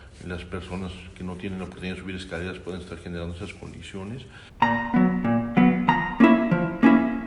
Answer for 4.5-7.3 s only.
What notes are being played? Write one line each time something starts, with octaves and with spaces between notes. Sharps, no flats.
A#2 A#5
F#3 B3
A#2
F#3 B3
F3 A#5
A#3 C#4 E4
F3
A#3 C#4 E4